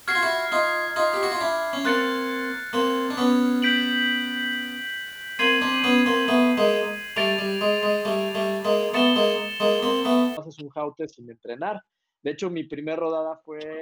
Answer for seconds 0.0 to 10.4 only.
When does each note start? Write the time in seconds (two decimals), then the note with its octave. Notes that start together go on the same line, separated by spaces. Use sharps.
0.08 F#4 F6 G#6 C7
0.15 F4
0.23 E4 F#4
0.52 D#4 F4
0.96 D#4 F4
1.14 G4
1.23 F#4
1.32 F4
1.41 D4 E4
1.73 C#4
1.85 A#3 C4 F#6 A6 C#7
2.73 A#3 C4
3.10 D4
3.17 B3 C#4
3.62 G6 B6 D7 F#7
5.39 A#3 C4 G#6 C7 D#7 F#7
5.62 C4 D4
5.84 B3 C#4
6.06 A#3 C4
6.28 A3 B3
6.57 G#3 A#3
7.16 G3 A3 A6 D7 F7
7.39 G3
7.61 G#3
7.83 G#3
8.05 G3 A3
8.35 G3 A3
8.65 G#3 A#3
8.94 A3 B3 A6 C#7 E7 G7
9.16 G#3 A#3
9.60 G#3 A#3
9.83 A#3 C4
10.05 A3 B3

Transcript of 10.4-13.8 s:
haces un jaute sin entrenar? De hecho, mi primer rodada fue